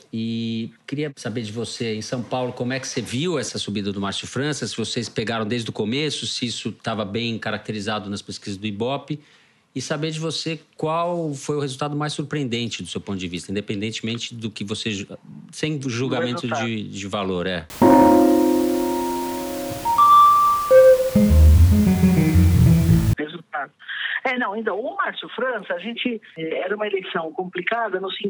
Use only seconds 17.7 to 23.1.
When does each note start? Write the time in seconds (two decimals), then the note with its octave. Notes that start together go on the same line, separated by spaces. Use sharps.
17.82 C4 D#4 F4 C#5 F5 A#5
19.85 A#5
19.98 D6
20.71 C5
21.16 G#3
21.30 D#2
21.56 F2
21.72 G#3
21.87 F#3
22.03 F#3
22.17 D#3
22.35 F2
22.55 E1
22.66 E3
22.89 A1